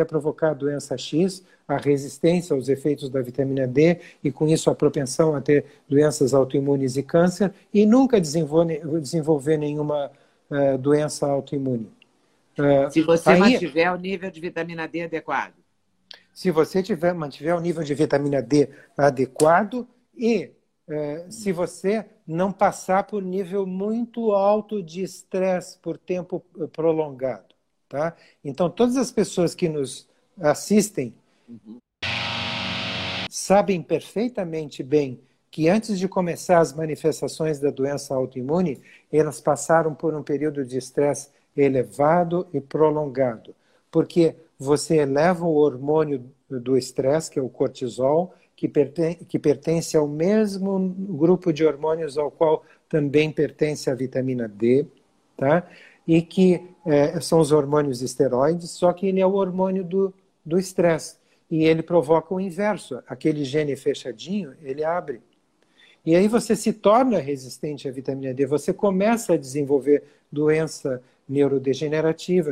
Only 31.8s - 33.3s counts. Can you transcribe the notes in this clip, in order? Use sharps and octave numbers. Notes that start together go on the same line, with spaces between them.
F#2 A#2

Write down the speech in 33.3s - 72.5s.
sabem perfeitamente bem que antes de começar as manifestações da doença autoimune, elas passaram por um período de estresse elevado e prolongado, porque você eleva o hormônio do estresse, que é o cortisol, que, pertence, que pertence ao mesmo grupo de hormônios ao qual também pertence a vitamina D, tá? E que é, são os hormônios esteroides, só que ele é o hormônio do estresse. E ele provoca o inverso. Aquele gene fechadinho, ele abre. E aí você se torna resistente à vitamina D, você começa a desenvolver doença neurodegenerativa,